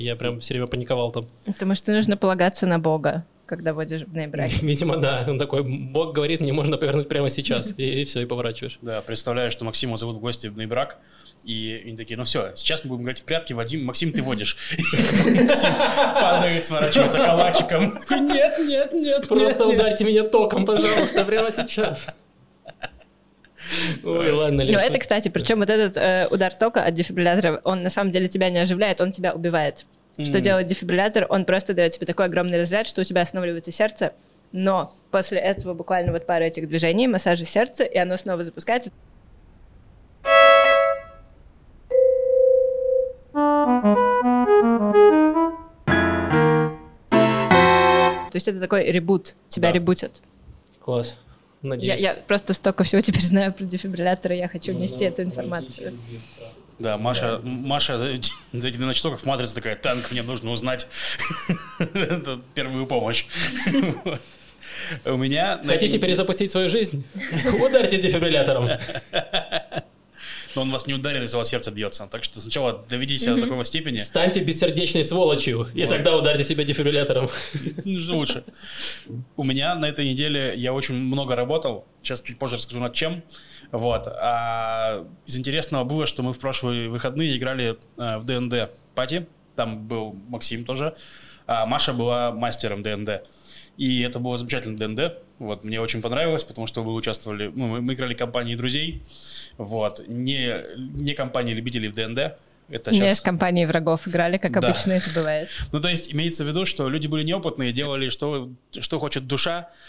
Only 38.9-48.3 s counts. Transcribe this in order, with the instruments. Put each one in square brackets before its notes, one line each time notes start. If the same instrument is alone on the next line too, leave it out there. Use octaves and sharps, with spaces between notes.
[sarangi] C#5 [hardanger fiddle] E5
[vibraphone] B4 C5
[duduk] D4
B3
G#3
B4
B3
G#4
A#3
G#3
G#4
D#4
E4
[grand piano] F2 G#3 E4 G#6
D#3 A#3
[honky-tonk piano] C3 A3 E4
[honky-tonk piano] F2 B6 [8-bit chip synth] F#4 C5